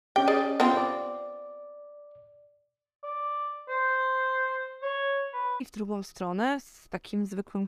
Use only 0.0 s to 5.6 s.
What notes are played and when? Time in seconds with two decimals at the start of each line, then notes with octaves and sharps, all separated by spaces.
0.16 C#4 G4 G5
0.27 G#4 D5 D#5
0.60 B3 C4 F4
0.77 D5
3.03 D5
3.69 C5
4.82 C#5
5.33 B4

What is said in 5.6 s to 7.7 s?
i w drugą stronę z takim zwykłym